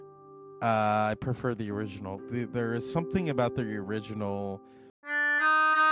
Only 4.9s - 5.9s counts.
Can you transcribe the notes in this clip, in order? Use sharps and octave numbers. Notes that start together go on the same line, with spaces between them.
D4
D#4
D#4